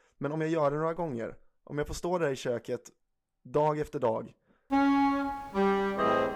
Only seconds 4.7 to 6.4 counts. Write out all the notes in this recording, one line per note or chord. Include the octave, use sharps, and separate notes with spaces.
C#4
G3
A2 E3 C4 G#4 C5 D#5